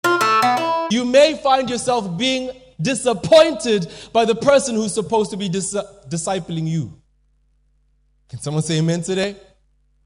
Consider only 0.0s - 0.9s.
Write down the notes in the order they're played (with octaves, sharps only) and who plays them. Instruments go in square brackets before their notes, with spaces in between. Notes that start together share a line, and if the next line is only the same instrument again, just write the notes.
[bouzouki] F4
A3
B3
E4